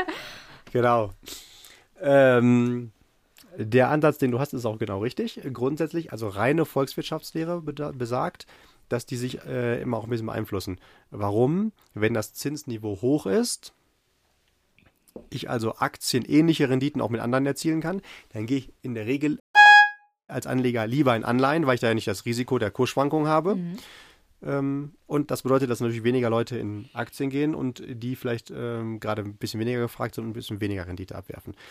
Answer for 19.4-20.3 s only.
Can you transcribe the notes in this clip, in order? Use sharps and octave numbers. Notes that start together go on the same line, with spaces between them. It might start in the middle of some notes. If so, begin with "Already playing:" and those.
G#5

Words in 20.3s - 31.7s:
als Anleger lieber in Anleihen, weil ich da ja nicht das Risiko der Kursschwankung habe. Mhm. Ähm, und das bedeutet, dass natürlich weniger Leute in Aktien gehen und die vielleicht ähm, gerade ein bisschen weniger gefragt sind und ein bisschen weniger Rendite abwerfen.